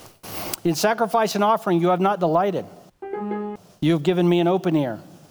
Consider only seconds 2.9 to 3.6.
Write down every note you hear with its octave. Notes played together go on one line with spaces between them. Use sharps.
G4
G#3 G#4
G#4